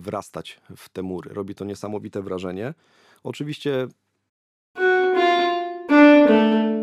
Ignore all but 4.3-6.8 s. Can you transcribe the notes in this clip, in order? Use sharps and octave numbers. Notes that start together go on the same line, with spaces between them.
F#4
F4
D4
A3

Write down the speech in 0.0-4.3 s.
wrastać w te mury. Robi to niesamowite wrażenie. Oczywiście